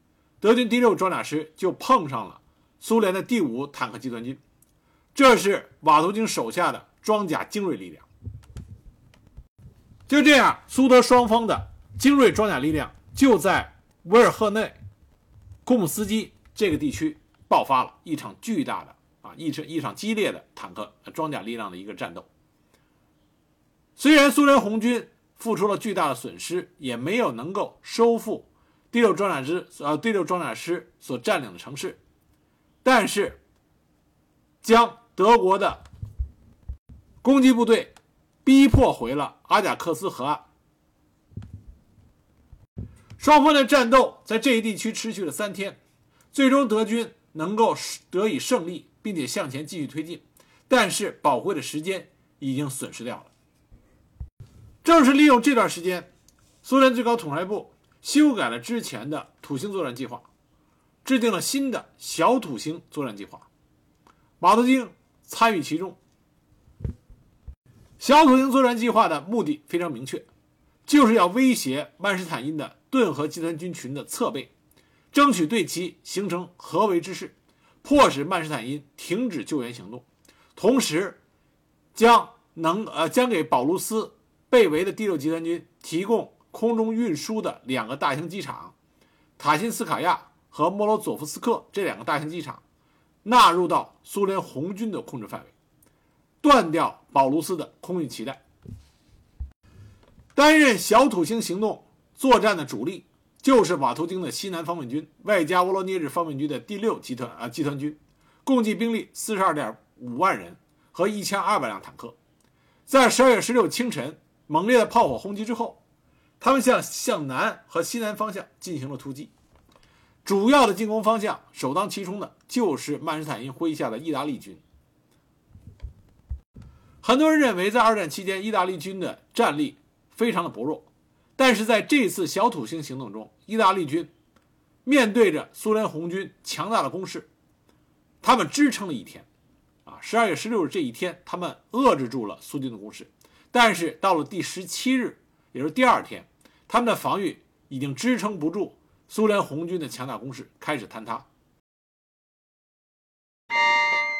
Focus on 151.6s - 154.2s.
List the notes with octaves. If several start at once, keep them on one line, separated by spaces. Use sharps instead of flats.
D5 A#5 C7